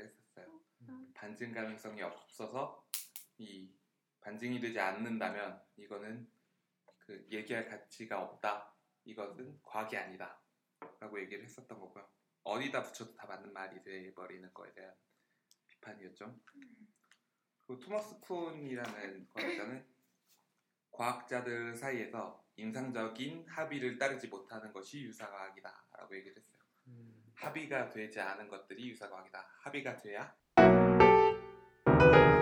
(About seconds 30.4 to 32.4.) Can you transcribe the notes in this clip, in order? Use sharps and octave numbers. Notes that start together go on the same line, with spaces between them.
B1 B2 F#3 A#3 E4 F#4
G4 A4
E1 D2 C3 D#3 A#4
B4
G#4 A#4